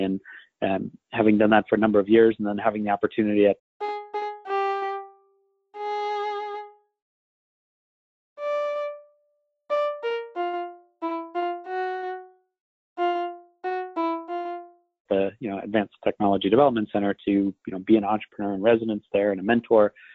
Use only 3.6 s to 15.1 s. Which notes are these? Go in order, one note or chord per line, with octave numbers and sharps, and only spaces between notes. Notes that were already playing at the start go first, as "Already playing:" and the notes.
G#4
G#4
G4
G#4
D5
D5
A#4
F4
E4
F4
F#4
F4
F#4
E4
F4